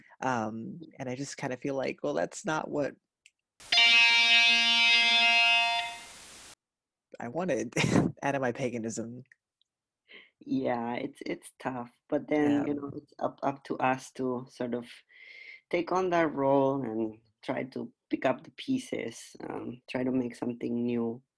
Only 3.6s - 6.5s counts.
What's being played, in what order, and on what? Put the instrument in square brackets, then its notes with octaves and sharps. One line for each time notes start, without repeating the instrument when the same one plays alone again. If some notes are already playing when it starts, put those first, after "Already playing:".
[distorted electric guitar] F5 A#5